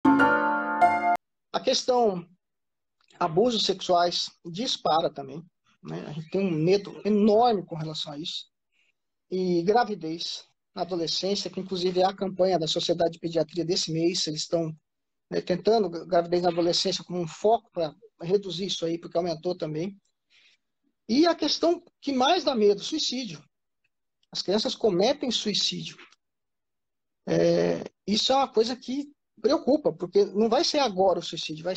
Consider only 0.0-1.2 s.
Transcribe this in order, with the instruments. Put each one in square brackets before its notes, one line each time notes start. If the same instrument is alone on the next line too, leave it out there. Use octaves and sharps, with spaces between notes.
[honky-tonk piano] C#3 [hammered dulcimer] F3 A3
[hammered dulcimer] D4 C#5 G5 [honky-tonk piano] B4 F6
[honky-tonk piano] F5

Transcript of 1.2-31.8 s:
A questão abusos sexuais dispara também. Né? A gente tem um medo enorme com relação a isso. E gravidez na adolescência, que inclusive é a campanha da Sociedade de Pediatria desse mês, eles estão né, tentando gravidez na adolescência como um foco para reduzir isso aí, porque aumentou também. E a questão que mais dá medo, suicídio. As crianças cometem suicídio. É, isso é uma coisa que preocupa, porque não vai ser agora o suicídio, vai